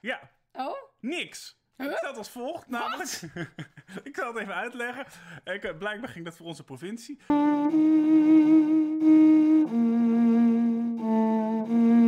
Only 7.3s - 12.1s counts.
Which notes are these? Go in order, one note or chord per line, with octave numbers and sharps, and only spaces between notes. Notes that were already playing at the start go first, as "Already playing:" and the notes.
Already playing: D4
D#4
D#4
A#3
A3
A#3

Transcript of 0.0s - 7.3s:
Ja, Oh? niks. Huh? Ik zat als volgt namelijk. ik zal het even uitleggen. Ik, eh, blijkbaar ging dat voor onze provincie.